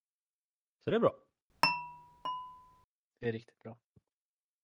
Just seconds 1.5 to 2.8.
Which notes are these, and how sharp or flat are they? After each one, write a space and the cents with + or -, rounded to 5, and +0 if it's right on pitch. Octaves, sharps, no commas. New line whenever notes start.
B5 -25
B5 +30